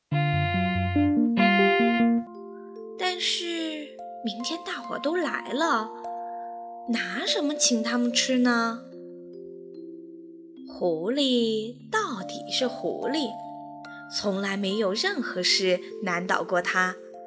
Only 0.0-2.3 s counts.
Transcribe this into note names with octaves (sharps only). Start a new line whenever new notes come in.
D3 F4
F#2
F#3
F#2
D4
A#3
G3 F4
G4
A#3
A#3